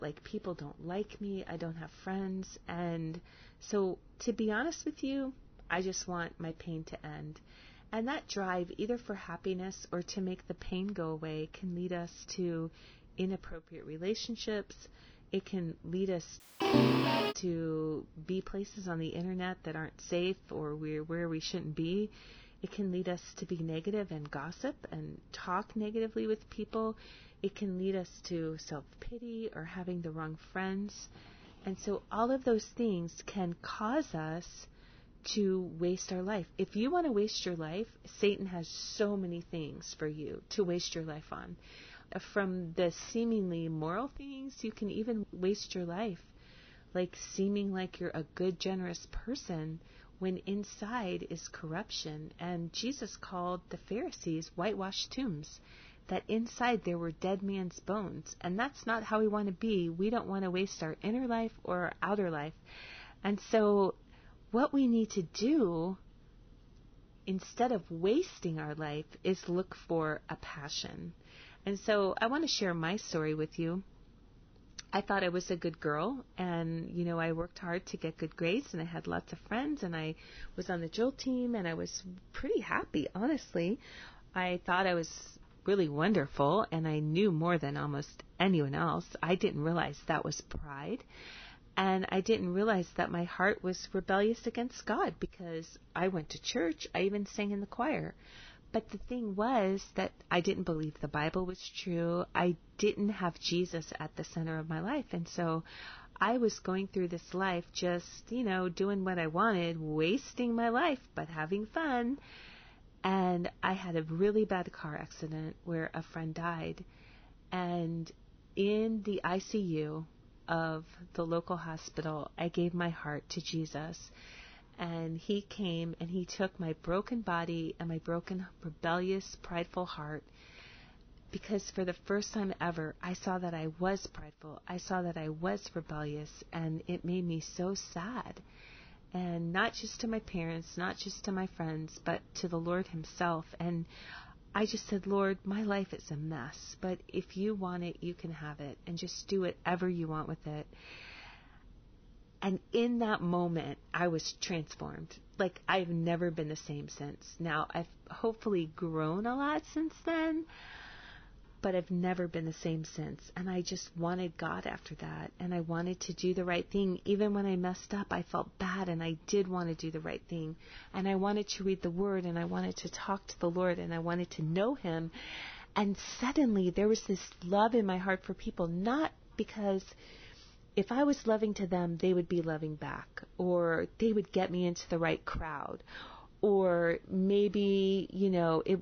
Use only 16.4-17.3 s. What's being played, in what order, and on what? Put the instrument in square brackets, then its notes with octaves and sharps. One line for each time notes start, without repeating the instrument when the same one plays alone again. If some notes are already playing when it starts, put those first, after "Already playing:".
[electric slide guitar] E4 F#4 A#4 [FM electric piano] G4
[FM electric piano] C3 A#3 D4
[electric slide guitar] C#4 E5 A#5
G#4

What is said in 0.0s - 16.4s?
like people don't like me, I don't have friends. And so, to be honest with you, I just want my pain to end. And that drive, either for happiness or to make the pain go away, can lead us to inappropriate relationships. It can lead us